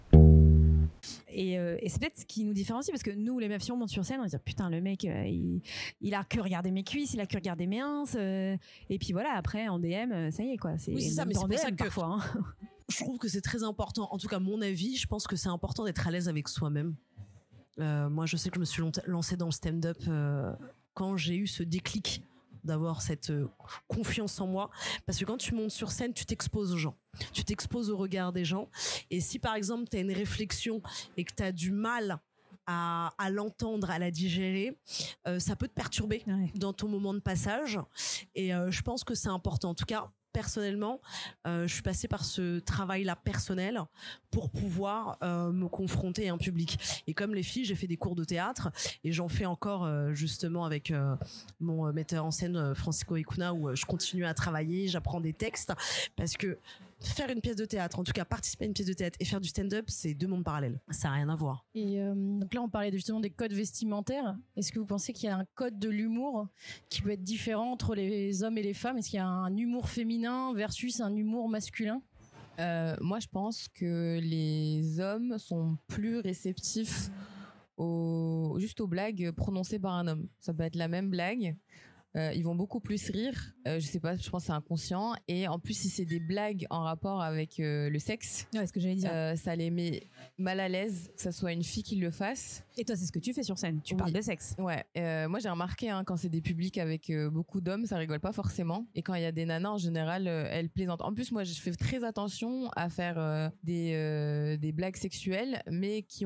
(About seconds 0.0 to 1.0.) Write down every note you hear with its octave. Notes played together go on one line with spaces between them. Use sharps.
D#2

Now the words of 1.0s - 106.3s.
Et, euh, et c'est peut-être ce qui nous différencie parce que nous les meufs si on monte sur scène on se dit putain le mec il, il a que regardé mes cuisses, il a que regardé mes euh, et puis voilà, après en DM, quoi. C'est Oui, c'est ça, mais c'est pour ça que- parfois. hein. Je trouve que c'est très important. En tout cas, mon avis, je pense que c'est important d'être à l'aise avec soi-même. Euh, moi, je sais que je me suis lancée dans le stand-up euh, quand j'ai eu ce déclic d'avoir cette euh, confiance en moi. Parce que quand tu montes sur scène, tu t'exposes aux gens. Tu t'exposes au regard des gens. Et si par exemple, tu as une réflexion et que tu as du mal à, à l'entendre, à la digérer, euh, ça peut te perturber Ouais. dans ton moment de passage. Et euh, je pense que c'est important. En tout cas, personnellement, euh, je suis passée par ce travail-là personnel pour pouvoir euh, me confronter à un public. Et comme les filles, j'ai fait des cours de théâtre et j'en fais encore euh, justement avec mon metteur en scène Francisco Icuna où je continue à travailler, j'apprends des textes parce que faire une pièce de théâtre, en tout cas participer à une pièce de théâtre et faire du stand-up, c'est deux mondes parallèles. Ça n'a rien à voir. Et euh, donc là, on parlait justement des codes vestimentaires. Est-ce que vous pensez qu'il y a un code de l'humour qui peut être différent entre les hommes et les femmes? Est-ce qu'il y a un humour féminin versus un humour masculin? Euh, moi, je pense que les hommes sont plus réceptifs au, juste aux blagues prononcées par un homme. Ça peut être la même blague. Euh, ils vont beaucoup plus rire. Euh, je sais pas, je pense que c'est inconscient. Et en plus, si c'est des blagues en rapport avec euh, le sexe, Ouais, ce que j'allais dire. euh, ça les met mal à l'aise que ça soit une fille qui le fasse. Et toi, c'est ce que tu fais sur scène. Tu Oui. parles de sexe. Ouais, moi j'ai remarqué hein, quand c'est des publics avec beaucoup d'hommes, ça rigole pas forcément. Et quand il y a des nanas, en général, elles plaisantent. En plus, moi, je fais très attention à faire des des blagues sexuelles, mais qui